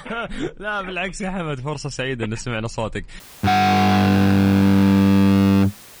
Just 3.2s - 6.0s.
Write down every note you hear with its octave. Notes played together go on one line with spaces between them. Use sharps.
G2 F#5